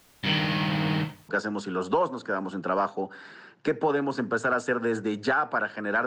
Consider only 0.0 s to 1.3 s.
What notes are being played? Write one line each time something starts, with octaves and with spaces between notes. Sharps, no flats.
G2 D#3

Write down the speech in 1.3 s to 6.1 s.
¿Qué hacemos si los dos nos quedamos sin trabajo? ¿Qué podemos empezar a hacer desde ya para generar